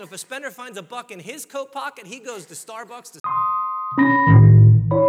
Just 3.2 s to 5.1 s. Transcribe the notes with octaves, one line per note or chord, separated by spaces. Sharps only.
C6 D#6
C#4 B5 A#6
A1 A2 D#3
E4 C#5 B5